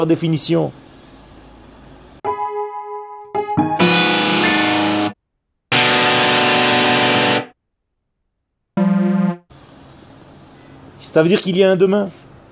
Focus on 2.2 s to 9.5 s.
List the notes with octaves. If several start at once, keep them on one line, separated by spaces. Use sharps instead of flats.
G#4 B5
G#4
D#3 G#5
G#2 F3 B4
A6 C7 C#7
B2 D3
F3 G3